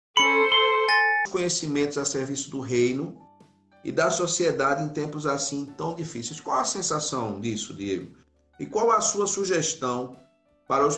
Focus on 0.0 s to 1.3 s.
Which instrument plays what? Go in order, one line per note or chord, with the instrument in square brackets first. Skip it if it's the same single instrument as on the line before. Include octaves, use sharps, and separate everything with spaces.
[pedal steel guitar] C#4 B5 [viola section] A4 C5 [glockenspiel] C#7
[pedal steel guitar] C6
[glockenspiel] G#5 A6 A#6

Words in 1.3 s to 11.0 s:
conhecimentos a serviço do reino e da sociedade em tempos assim tão difíceis. Qual a sensação disso, Diego? E qual a sua sugestão para os